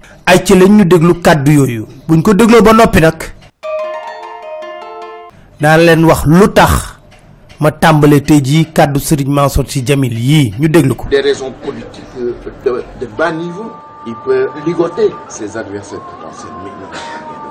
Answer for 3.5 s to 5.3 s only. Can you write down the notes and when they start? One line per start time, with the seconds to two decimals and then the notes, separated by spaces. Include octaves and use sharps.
3.63 D#5 D6
3.79 F4 C6
3.94 A#5
4.03 A4 A5
4.23 F4 A#5
4.42 D#5
4.62 F4
4.82 A4
5.02 F4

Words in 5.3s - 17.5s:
daan leen wax lu tax ma tàmbale tey jii kàddu sëriñ Mansour si Jamil yii ñu déglu ko des raisons politiques de, de, de bas niveau, il peut ligoter ses adversaires potentiels.